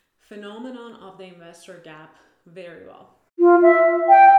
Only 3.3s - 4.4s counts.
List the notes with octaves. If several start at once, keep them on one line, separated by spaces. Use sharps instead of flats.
F4
E5
G5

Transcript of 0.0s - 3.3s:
phenomenon of the investor gap very well.